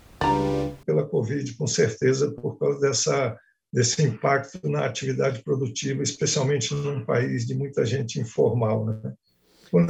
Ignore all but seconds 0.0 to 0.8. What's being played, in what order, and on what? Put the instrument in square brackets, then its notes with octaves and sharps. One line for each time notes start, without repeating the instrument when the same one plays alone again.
[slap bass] C#2 D4 [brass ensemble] C#3 F4 B4 [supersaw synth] G3 [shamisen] D5 A#5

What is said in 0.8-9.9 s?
pela Covid, com certeza, por causa dessa desse impacto na atividade produtiva, especialmente num país de muita gente informal. Né? Quando